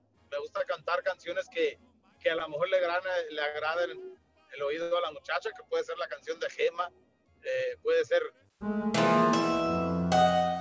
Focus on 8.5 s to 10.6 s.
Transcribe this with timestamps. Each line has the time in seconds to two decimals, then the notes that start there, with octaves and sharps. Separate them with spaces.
8.61 G#3 A3
8.94 E3 F3 A#3 G#4
9.33 B2 E4 E5
9.64 F2
10.12 D#5 F#5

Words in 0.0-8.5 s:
me gusta cantar canciones que, que a lo mejor le, le agraden el oído a la muchacha, que puede ser la canción de Gema, eh, puede ser